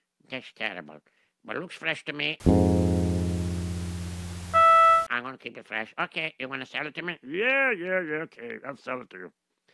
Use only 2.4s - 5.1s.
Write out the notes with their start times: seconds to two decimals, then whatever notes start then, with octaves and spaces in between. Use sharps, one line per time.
2.46 F2 G#2
4.54 E5